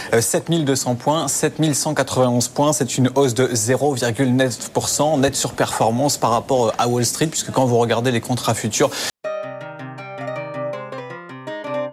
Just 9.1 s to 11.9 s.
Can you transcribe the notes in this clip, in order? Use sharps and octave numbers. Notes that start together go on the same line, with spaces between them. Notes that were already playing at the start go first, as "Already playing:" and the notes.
G3 D#5
C3
D#3
C3
G3 G5
C3 F5
D#5
D#3 D5
C3
G#3 C5
C3 C5
B4
F3
C3
G#3 D#4
C3 D4
C4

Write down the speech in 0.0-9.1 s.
7200 euh, points, 7191 points. C'est une hausse de 0,9%, net sur performance par rapport euh, à Wall Street, puisque quand vous regardez les contrats futurs,